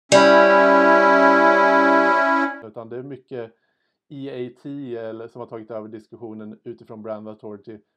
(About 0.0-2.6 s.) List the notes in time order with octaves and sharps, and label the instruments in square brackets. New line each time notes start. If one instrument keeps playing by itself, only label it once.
[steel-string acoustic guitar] G3 [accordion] C#4 E4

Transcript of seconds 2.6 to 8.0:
utan det är mycket EAT eller, som har tagit över diskussionen utifrån Brand Authority.